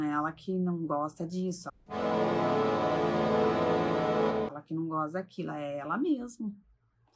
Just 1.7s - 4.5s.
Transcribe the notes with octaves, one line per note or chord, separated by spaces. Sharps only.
F2 A2 D3 E3 G#3 B3